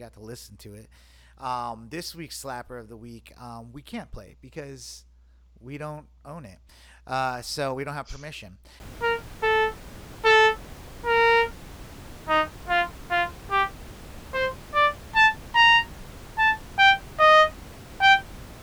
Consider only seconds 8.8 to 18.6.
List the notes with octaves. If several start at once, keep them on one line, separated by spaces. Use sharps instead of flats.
A#4
A4
A4
A#4
D#4
F4
F4
G4
C5
D5
A5
A#5
A5
G5
D#5
G5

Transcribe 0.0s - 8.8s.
got to listen to it. Um, this week's slapper of the week, um, we can't play because we don't own it, uh, so we don't have permission,